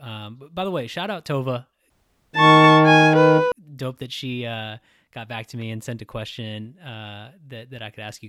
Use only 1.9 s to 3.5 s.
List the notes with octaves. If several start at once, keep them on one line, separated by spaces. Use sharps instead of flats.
D#3 A5 C#6
G#5
B4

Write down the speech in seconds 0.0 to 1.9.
Um, by the way, shout out Tova.